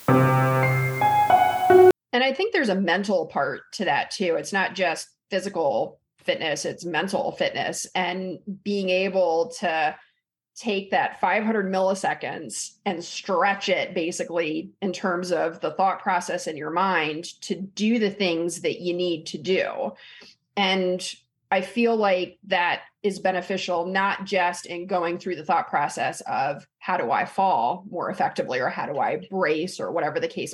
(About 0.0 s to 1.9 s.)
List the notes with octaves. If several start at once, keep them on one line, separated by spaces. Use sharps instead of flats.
C3
C7
G#5
F#5
F#4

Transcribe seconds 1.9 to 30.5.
And I think there's a mental part to that too. It's not just physical fitness; it's mental fitness and being able to take that 500 milliseconds and stretch it basically in terms of the thought process in your mind to do the things that you need to do. And I feel like that is beneficial not just in going through the thought process of how do I fall more effectively or how do I brace or whatever the case